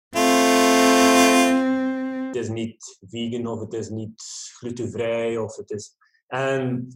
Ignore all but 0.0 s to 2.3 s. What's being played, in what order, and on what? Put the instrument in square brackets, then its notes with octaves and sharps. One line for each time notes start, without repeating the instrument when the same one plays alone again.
[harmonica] A3 F4 [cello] C4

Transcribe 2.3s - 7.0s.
is niet vegan of het is niet glutenvrij of het is... En